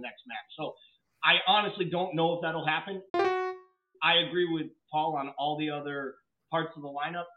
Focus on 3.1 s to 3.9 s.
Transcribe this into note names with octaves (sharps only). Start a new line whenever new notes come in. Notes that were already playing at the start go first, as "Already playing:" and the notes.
F4
G4
F#4